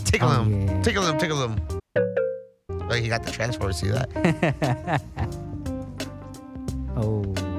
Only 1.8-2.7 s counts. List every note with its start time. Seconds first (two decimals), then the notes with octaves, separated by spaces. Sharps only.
1.96 A2 F#3 B4 C#5
2.17 A#4 C5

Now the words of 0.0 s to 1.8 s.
Tickle Oh, them, yeah. tickle them, tickle them.